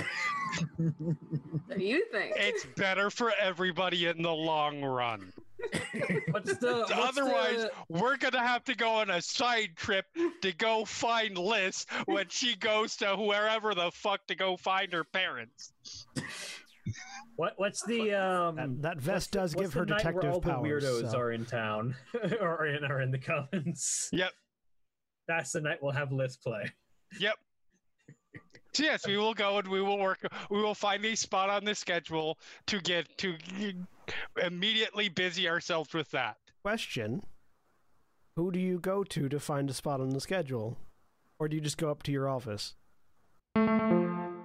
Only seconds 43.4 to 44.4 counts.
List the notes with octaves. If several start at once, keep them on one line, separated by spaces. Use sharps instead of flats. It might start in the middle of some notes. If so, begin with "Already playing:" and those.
A3
A3
A3
F3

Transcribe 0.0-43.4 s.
What do you think? It's better for everybody in the long run. What's the what's Otherwise, the- we're gonna have to go on a side trip to go find Liss when she goes to wherever the fuck to go find her parents. what what's the um That, that vest does give her the night where detective all the weirdos so- are in town or in are in the commons. Yep. That's the night we'll have Liss play. Yep. So yes, we will go and we will work. We will find a spot on the schedule to get to immediately busy ourselves with that. Question Who do you go to to find a spot on the schedule? Or do you just go up to your office?